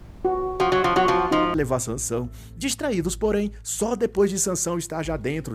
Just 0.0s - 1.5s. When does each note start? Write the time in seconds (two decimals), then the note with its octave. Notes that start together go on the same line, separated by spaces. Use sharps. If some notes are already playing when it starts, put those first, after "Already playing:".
0.25 F#4
0.60 F3 F#4
0.72 F#3
0.84 F3
0.96 F#3 F#4
1.08 F3
1.31 F3 D#4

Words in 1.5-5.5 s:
levar Sansão. Distraídos, porém, só depois de Sansão estar já dentro